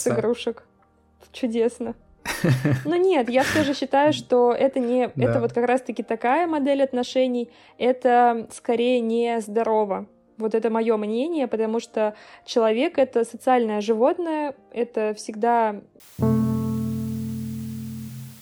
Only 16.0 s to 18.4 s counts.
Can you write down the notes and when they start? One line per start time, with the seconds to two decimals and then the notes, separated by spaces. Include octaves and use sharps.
16.19 F#2 C3 A3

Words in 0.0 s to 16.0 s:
секс-игрушек. Чудесно. Ну нет, я все же считаю, что это не... Да. Это вот как раз-таки такая модель отношений, это скорее не здорово. Вот это мое мнение, потому что человек— это социальное животное, это всегда